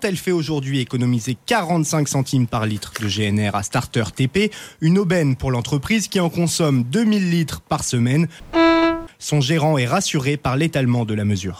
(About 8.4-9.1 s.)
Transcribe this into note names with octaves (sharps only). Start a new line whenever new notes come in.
E4